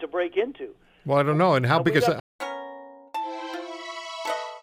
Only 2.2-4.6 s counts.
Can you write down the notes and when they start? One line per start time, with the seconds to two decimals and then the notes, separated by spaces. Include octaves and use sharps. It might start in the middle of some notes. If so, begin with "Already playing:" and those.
2.40 B3 C#4 A#4
3.14 E4 C5 G5 A5
3.53 F4 E5 B5 C#6
4.25 A4 B4 D#5